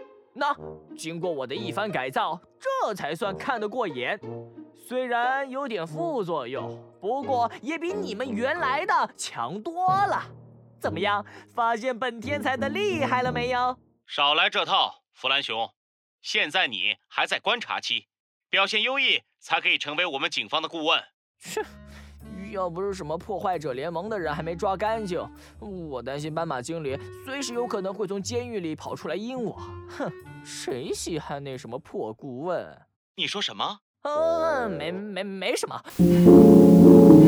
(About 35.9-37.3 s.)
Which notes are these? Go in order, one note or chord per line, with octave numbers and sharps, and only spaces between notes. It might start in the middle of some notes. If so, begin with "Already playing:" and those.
F3
G#3 C#4 F4 A4
F3
G#3 C#4 F4 A4
D#3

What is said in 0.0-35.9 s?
那经过我的一番改造，这才算看得过眼。虽然有点副作用，不过也比你们原来的强多了。怎么样？发现本天才的厉害了没有？少来这套，弗兰熊。现在你还在观察期，表现优异才可以成为我们警方的顾问。切，要不是什么破坏者联盟的人还没抓干净，我担心斑马经理随时有可能会从监狱里跑出来阴我。哼，谁稀罕那什么破顾问？你说什么？嗯，没没没什么。